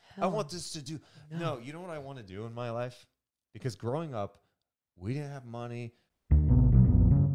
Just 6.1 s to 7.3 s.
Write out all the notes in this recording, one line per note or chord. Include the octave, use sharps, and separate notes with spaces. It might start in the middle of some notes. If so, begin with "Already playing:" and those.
D2
A1 C3 B3
A#1 B2 F#3
D1 A1 F2 B3
G2 C#3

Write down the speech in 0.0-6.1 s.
I want this to do. no. No, you know what I want to do in my life? Because growing up, we didn't have money.